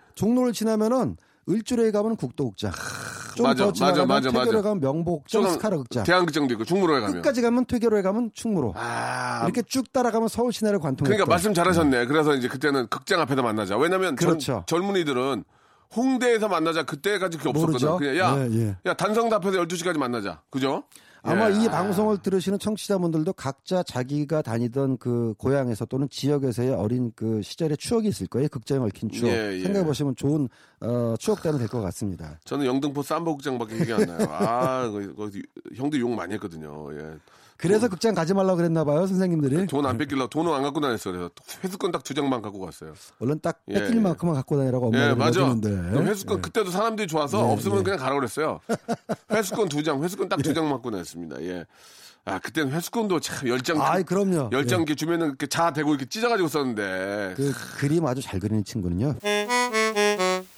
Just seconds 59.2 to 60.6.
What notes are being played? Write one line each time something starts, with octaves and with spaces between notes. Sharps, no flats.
G#3
B3
A3
G#3
F#3